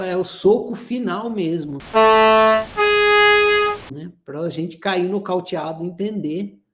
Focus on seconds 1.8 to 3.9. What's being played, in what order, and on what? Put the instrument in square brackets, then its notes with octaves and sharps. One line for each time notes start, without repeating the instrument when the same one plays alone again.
[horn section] A3
G#4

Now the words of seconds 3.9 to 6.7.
né? Para a gente cair no cauteado e entender,